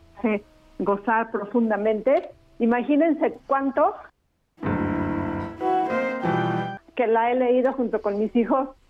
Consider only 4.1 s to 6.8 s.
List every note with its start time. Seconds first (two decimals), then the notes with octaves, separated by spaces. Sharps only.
4.63 F#1 D2 G2 E4
5.61 E4 F#4 B4
5.90 A#3 C4 C5 D#5 F5
6.23 B2 E3 F3 G3 G5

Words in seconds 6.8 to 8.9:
que la he leído junto con mis hijos